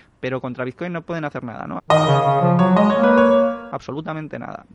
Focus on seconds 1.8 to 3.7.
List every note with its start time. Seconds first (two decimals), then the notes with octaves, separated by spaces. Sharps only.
1.90 D#3 D#5
2.07 C#3
2.25 C#3
2.42 F3
2.59 F#3 C#5
2.76 G#3 D#5
2.90 A#3 C#5
3.03 B4
3.18 C#5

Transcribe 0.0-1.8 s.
pero contra Bitcoin no pueden hacer nada, ¿no?